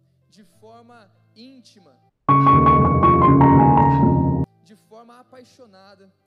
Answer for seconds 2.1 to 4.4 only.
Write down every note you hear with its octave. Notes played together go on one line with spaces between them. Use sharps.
C#3 C#6
C#6
D#2
C#6
F1
C#6
F3 C#6
C6
C#3
A#5
D#2
G#5
C#3 A#5
F2